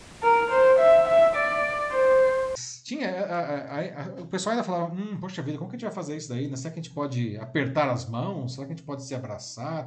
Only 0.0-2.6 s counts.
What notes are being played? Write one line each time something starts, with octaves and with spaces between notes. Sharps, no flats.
A#4
C5
E5
E5
D5
C5